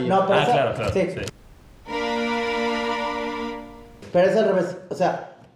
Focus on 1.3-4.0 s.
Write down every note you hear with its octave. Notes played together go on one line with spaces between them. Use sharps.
A#3 D4 A#4 B5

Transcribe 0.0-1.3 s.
No, pero Ah, esa- claro, claro, sí, sí.